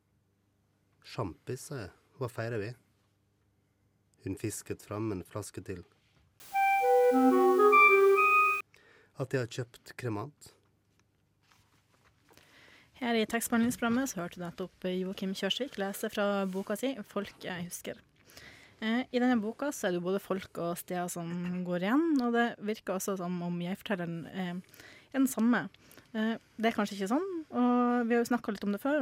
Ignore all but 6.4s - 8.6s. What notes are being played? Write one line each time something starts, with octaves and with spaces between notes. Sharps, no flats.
G5
B4
C4
F#4
G#4
D6
G4
D#6